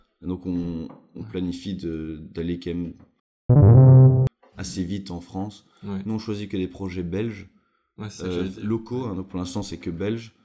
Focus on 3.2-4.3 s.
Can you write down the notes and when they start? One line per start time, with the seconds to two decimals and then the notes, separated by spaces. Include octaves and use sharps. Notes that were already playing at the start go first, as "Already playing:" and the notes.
3.49 B2
3.56 D3
3.62 G2
3.68 A#2
3.75 C3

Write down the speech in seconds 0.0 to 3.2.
Donc on, on planifie d'aller quand même